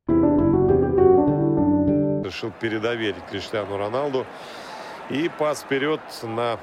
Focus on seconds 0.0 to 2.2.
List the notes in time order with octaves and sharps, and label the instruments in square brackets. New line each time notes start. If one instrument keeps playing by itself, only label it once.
[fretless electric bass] E2 C3 [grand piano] E4
[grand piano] D4
[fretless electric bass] F#1 [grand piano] E4
[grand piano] F#4
[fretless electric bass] E2 C3 [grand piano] G4
[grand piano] G4
[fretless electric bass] F#2 [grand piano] F#4
[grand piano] D4
[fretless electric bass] D3 G3
[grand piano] E4
[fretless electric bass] F#2 [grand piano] D4
[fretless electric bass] D3 G3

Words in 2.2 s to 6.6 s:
решил передоверить Криштиану Роналду. И пас вперед на